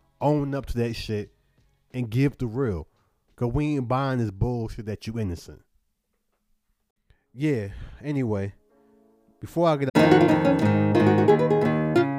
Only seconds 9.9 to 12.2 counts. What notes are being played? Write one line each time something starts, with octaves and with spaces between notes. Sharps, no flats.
F2 D#3 C#4 D#4
F4
F#4
F4
F2 D#3 D#4
C#4
G#2 D#3 D#4
D#3 F4
G#2
F#4
F#4
D#2 D#3 G#4
B4
G#4
D#2 D#3
C#3 F4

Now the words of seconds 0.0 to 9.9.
Own up to that shit and give the real. Cause we ain't buying this bullshit that you innocent. Yeah, anyway. Before I get